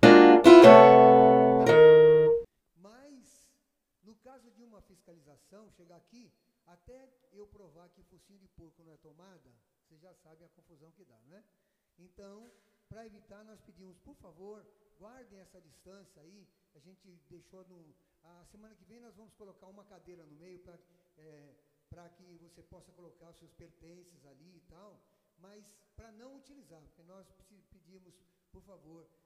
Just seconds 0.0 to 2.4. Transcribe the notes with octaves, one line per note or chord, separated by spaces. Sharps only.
G#3 A#3 D4 F4 F#4
B3 E4 F4
C3 A3 B3 C#5 A5
D#3 A#4